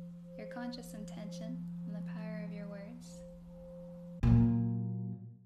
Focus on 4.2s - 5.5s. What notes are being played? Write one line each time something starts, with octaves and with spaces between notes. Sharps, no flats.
A#2 F#3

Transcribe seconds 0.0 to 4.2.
your conscious intention and the power of your words